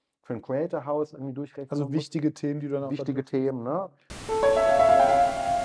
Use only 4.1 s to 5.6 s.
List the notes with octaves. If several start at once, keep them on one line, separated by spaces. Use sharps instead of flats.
A4
C#5
E5
F5
E5
F5
G5
F5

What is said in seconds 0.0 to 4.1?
für ein Creator House irgendwie durchrechne. Also wichtige Themen, die du dann auch wichtige Themen, ne?